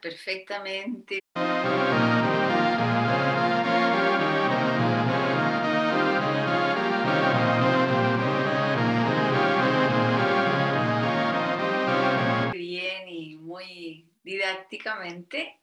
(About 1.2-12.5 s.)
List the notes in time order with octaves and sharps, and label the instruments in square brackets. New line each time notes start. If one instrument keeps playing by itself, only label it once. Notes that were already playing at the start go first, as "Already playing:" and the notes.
[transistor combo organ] F3 C4 D#4
C3 G3 C#4 F4
A#2 F3 A#3 D#4
D#3 G3 C4
F3 A#3 F4
A#2 F3 G#3
C#3 G#3 C4 F4
F3 A#3 F4
F3 A#3 C#4 F4
G3 C#4 F4
D#3 G3 C#4
C3 D#3 A#3
A#2 F3 G#3
C3 F3 G#3 C#4
D#3 A#3 F4
D#3 A#3 D#4
G3 C4 F4
C#3 G#3 D#4
F3 G#3 C#4 F4
G3 A#3 F4
C3 D#3 G3 C#4 F4
A#2 F3 C4 D#4
C3 F3 C4
A#2 G3 C4
C#3 G3 C4 D#4
C#3 G#3 D#4
A#2 F3 A#3
C3 D#3 G#3
G3 C#4 F4
C3 D#3 G#3 C4
A#2 G#3 C4
G3 C#4 F4
C#3 F3 G#3
A#2 G#3 D#4
D#3 A#3 C#4 F4
F3 C4 D#4
G3 C4 D#4
C3 G3 C#4 F4
A#2 F3 G#3 C#4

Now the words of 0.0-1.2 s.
perfectamente